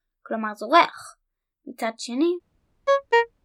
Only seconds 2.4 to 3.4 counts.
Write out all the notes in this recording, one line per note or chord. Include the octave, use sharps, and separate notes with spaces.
C#5
A#4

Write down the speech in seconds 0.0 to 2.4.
כלומר זורח. מצד שני,